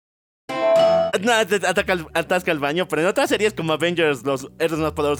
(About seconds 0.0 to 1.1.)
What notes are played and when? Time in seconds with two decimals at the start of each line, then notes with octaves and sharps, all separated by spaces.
0.49 C4 E4
0.61 A3
0.76 F2 E5 F#5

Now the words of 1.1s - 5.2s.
No, ataca atasca el baño, pero en otras series como Avengers, los héroes más poderosos